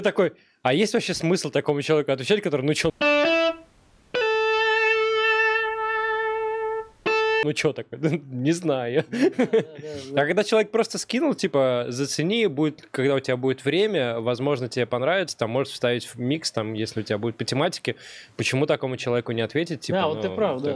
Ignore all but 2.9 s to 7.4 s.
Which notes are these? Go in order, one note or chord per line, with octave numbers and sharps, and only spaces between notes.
D4
E4
B4
A4
A4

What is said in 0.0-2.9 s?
такой, а есть вообще смысл такому человеку отвечать, который ну чё,